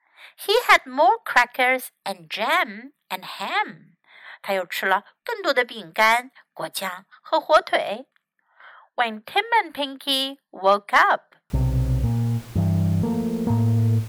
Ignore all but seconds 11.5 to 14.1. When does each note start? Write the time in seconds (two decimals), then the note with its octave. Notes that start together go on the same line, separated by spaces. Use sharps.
11.53 B1 C3
12.04 A#2
12.55 G2 E3
13.03 F3 A3 A#3
13.47 A2 A3 A#3